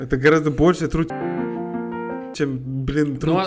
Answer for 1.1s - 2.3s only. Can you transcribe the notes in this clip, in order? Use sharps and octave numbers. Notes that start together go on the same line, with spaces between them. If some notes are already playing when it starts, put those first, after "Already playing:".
Already playing: D3 G3 C4 G4
F3
A#3
F3
A#3
A#4
C4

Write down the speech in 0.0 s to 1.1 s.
Это гораздо больше труд,